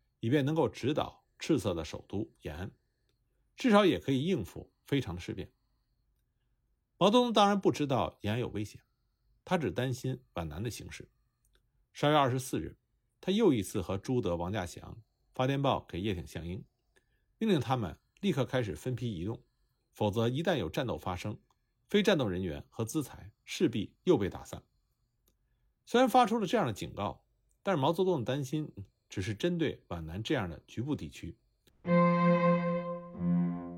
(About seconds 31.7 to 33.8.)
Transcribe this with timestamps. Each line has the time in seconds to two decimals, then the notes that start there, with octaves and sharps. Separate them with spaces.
31.86 F3 C5
33.13 F2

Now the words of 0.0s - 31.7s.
以便能够指导赤色的首都延安，至少也可以应付非常的事变。毛泽东当然不知道延安有危险，他只担心皖南的形势。十二月二十四日，他又一次和朱德、王稼祥发电报给叶挺、项英，命令他们立刻开始分批移动。否则，一旦有战斗发生，非战斗人员和资财势必又被打散。虽然发出了这样的警告，但是毛泽东的担心只是针对皖南这样的局部地区，